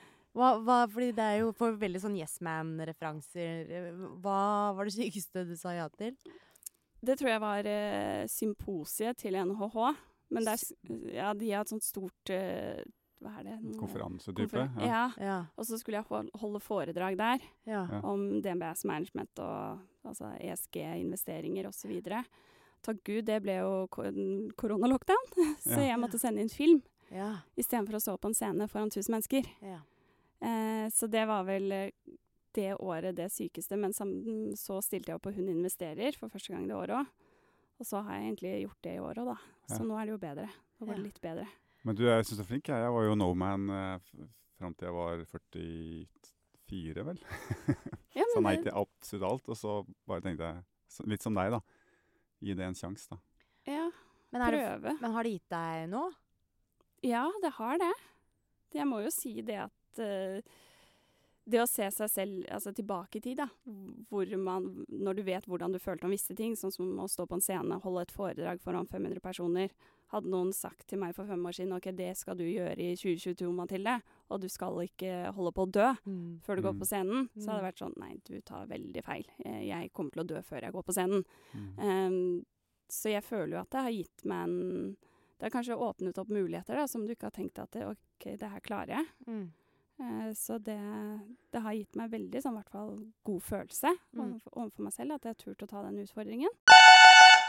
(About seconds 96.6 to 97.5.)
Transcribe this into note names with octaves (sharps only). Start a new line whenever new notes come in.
F#5 A5 F#6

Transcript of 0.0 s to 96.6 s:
Hva, hva, fordi det er jo for veldig sånn Yes Man-referanser. Hva var det sykeste du sa ja til? Det tror jeg var eh, symposiet til NHH. Men er, ja, de har et sånt stort eh, Hva er det? Konferansetype. konfer- Ja. Ja. Ja. Og så skulle jeg holde foredrag der Ja. Om DNBS management og altså ESG-investeringer osv. Takk Gud, det ble jo ko- koronalockdown, så Ja. jeg måtte sende inn film Ja. istedenfor å stå på en scene foran tusen mennesker. ja. Eh, så det var vel eh, det året det sykeste. Men så stilte jeg opp på Hun investerer for første gang det året òg. Og så har jeg egentlig gjort det i år òg, da. Så Ja. nå er det jo bedre. Nå går det Ja. litt bedre. Men du, jeg syns du er flink. Jeg, jeg var jo no man eh, fram til jeg var 44, vel. Ja, Sa nei til absolutt alt, og så bare tenkte jeg, litt som deg, da. Gi det en sjanse, da. ja, Men, er det, prøve. men har det gitt deg noe? Ja, det har det. Jeg må jo si det at det å se seg selv altså tilbake i tid, da, hvor man, når du vet hvordan du følte om visse ting, sånn som å stå på en scene, holde et foredrag foran 500 personer Hadde noen sagt til meg for fem år siden ok, det skal du gjøre i 2022, Mathilde, og du skal ikke holde på å dø før du går Mm. på scenen, så hadde Mm. det vært sånn nei, du tar veldig feil. Eh, Jeg kommer til å dø før jeg går på scenen. Mm. Um, så jeg føler jo at det har gitt meg en Det har kanskje åpnet opp muligheter da, som du ikke har tenkt at det, OK, det her klarer jeg. Eh, så det, det har gitt meg veldig sånn, hvert fall god følelse Mm. overfor, overfor meg selv, at jeg har turt å ta den utfordringen.